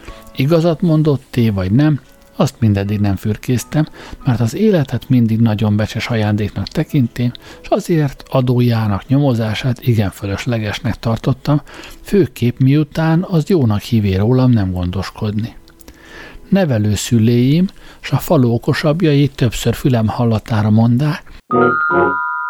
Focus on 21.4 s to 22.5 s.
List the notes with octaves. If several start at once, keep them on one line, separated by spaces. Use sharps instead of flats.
E2 B2 F#3 A#3 D#6
F6
F#6
F6
F#2 C#3 F3 B5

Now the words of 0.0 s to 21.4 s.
Igazat mondott, té vagy nem, azt mindeddig nem fürkésztem, mert az életet mindig nagyon becses ajándéknak tekintém, és azért adójának nyomozását igen fölöslegesnek tartottam, főképp miután az jónak hívé rólam nem gondoskodni. Nevelő szüléim, s a falu okosabbjai többször fülem hallatára mondák,